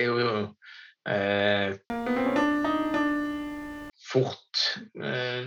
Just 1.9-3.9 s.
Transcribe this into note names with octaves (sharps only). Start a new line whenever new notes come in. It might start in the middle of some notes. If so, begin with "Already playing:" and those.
Already playing: A#3
B3
C4
C#4
D4
D#4
D4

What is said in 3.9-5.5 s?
fort eh,